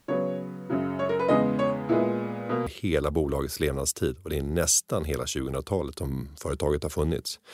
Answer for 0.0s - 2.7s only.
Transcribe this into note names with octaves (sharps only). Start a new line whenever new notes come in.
C#3 F#3 B3 C#5
F#2 C#3 F#3
C#5
A#4
B4
E2 C#3 G#3 B3 D#5
C#5
A#2 G#3 B3 E4
B2 A#3